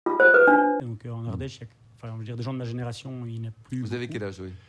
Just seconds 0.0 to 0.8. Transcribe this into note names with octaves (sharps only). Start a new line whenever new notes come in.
F4
C5
B4
D4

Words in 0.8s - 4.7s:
Donc euh, en Ardèche, il y a, enfin, je veux dire, des gens de ma génération, il n'y a plus. Vous avez quel âge, oui?